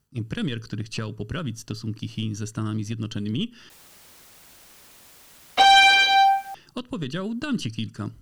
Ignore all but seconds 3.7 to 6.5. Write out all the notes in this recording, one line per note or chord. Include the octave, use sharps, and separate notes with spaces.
G5